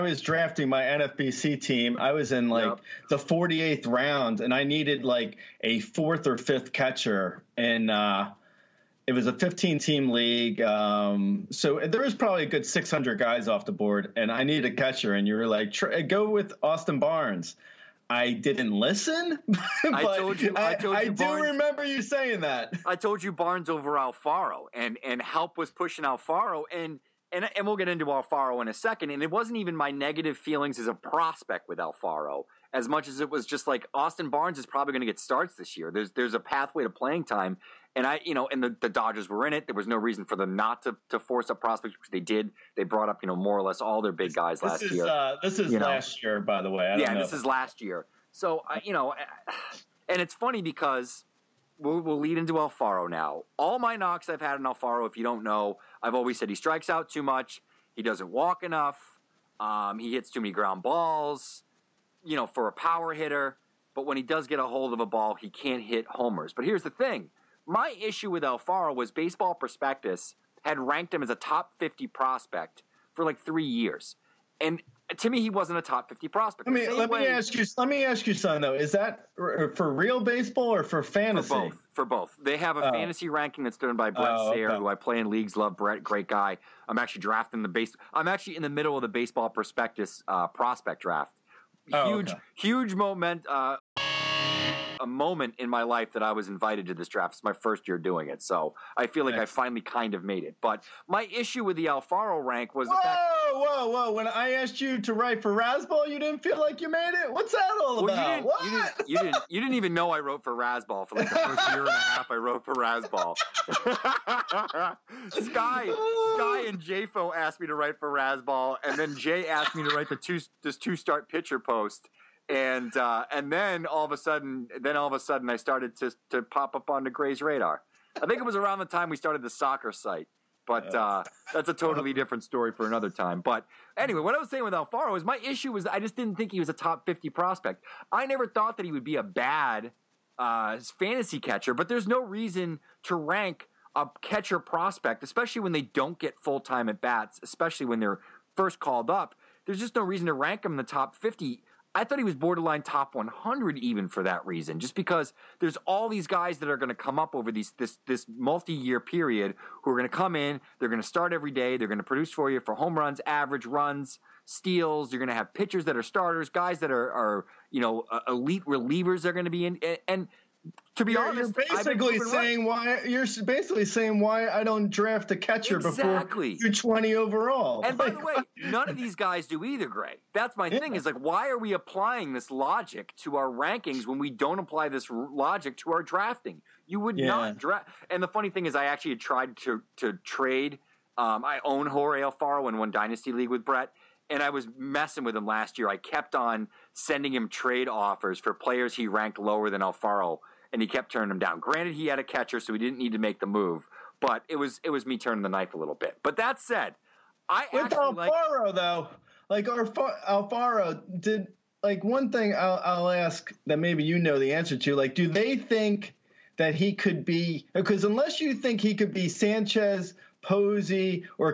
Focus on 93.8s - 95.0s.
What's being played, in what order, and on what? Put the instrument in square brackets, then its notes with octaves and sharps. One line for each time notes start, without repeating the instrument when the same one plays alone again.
[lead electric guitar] D#4 C#5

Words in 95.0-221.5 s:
a moment in my life that I was invited to this draft. It's my first year doing it, so I feel like I finally kind of made it. But my issue with the Alfaro rank was the fact. Whoa, whoa, whoa! When I asked you to write for Razzball, you didn't feel like you made it. What's that all Well, about? you didn't, what? you didn't, you didn't, you didn't even know I wrote for Razzball for like the first year and a half. I wrote for Razzball. Sky, Sky, and JFO asked me to write for Razzball, and then Jay asked me to write the two this two start pitcher post, and uh, and then all of a sudden, then all of a sudden, I started to to pop up onto Grey's radar. I think it was around the time we started the soccer site. But uh, that's a totally different story for another time. But anyway, what I was saying with Alfaro is my issue was I just didn't think he was a top 50 prospect. I never thought that he would be a bad uh, fantasy catcher, but there's no reason to rank a catcher prospect, especially when they don't get full time at bats, especially when they're first called up. There's just no reason to rank him in the top 50. I thought he was borderline top 100 even for that reason, just because there's all these guys that are going to come up over these this this multi-year period who are going to come in, they're going to start every day, they're going to produce for you for home runs, average runs, steals. You're going to have pitchers that are starters, guys that are are you know elite relievers. They're going to be in, and to be You're, honest, you're basically proven right. saying why you're basically saying why I don't draft a catcher Exactly. before you're 20 overall. And by the way, none of these guys do either, Grey. That's my thing. Is like, why are we applying this logic to our rankings when we don't apply this r- logic to our drafting? You would Yeah. not draft. And the funny thing is, I actually had tried to to trade. Um, I own Jorge Alfaro in one dynasty league with Brett, and I was messing with him last year. I kept on sending him trade offers for players he ranked lower than Alfaro, and he kept turning them down. Granted, he had a catcher, so he didn't need to make the move. But it was it was me turning the knife a little bit. But that said, I with actually like. Alfaro though, like Alfa- Alfaro did like one thing I'll, I'll ask that maybe you know the answer to. Like, do they think that he could be? Because unless you think he could be Sanchez, Posey, or